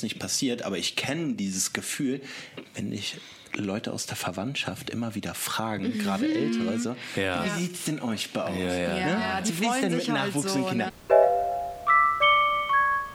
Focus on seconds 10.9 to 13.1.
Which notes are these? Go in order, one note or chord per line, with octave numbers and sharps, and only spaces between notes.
G4 B4 C#5 D#5 E5 G#5
F5
D6 E6 B6
D5 D6 C#7 G7
C#6 G#6